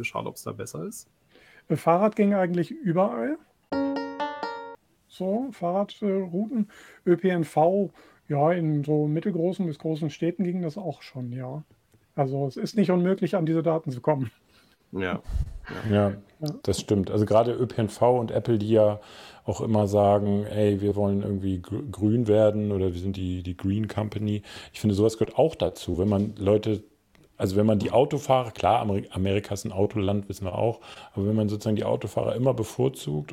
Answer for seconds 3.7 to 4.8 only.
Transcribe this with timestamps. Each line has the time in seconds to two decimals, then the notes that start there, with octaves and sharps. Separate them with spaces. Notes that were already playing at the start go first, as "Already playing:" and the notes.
3.72 C#4 A#4
3.96 A#4
4.20 D4
4.43 A#4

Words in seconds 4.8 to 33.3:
So, Fahrradrouten. ÖPNV, ja, in so mittelgroßen bis großen Städten ging das auch schon, ja. Also es ist nicht unmöglich, an diese Daten zu kommen. Ja. Ja, ja das stimmt. Also gerade ÖPNV und Apple, die ja auch immer sagen, ey, wir wollen irgendwie grün werden oder wir sind die, die Green Company. Ich finde, sowas gehört auch dazu, wenn man Leute also wenn man die Autofahrer, klar, Amerika ist ein Autoland, wissen wir auch, aber wenn man sozusagen die Autofahrer immer bevorzugt